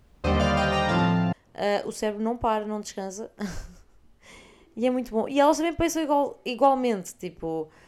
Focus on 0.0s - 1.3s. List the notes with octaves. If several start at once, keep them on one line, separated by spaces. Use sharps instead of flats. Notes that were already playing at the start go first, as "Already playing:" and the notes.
D#2 D3 G3 C5 D#5
D5 F5
D#5 G5
G5 A#5
A2 F3 C4 F5 A5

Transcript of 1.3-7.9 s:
ah, o cérebro não para, não descansa. e é muito bom. E elas também pensam igual, igualmente, tipo,